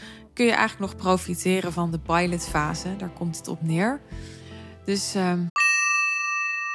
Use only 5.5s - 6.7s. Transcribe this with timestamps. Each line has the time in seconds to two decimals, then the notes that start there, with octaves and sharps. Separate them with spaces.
5.56 D6 A#6 E7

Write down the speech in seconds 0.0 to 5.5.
kun je eigenlijk nog profiteren van de pilotfase. Daar komt het op neer. Dus uh,